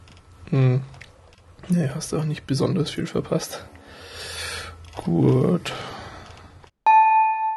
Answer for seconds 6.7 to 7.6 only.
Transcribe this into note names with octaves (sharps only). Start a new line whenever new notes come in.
A5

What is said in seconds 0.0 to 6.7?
Hm. Nee, hast du auch nicht besonders viel verpasst. Gut.